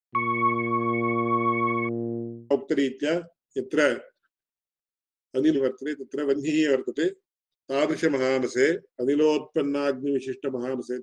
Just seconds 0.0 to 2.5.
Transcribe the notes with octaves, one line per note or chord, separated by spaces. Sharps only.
A#2 C#6